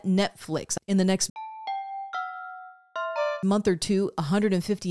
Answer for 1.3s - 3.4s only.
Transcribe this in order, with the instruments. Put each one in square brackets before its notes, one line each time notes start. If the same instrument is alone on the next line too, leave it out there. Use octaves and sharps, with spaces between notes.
[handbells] A5
G5
F#5 E6 F6
E5 C6 F6
[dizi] D5 [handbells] A#5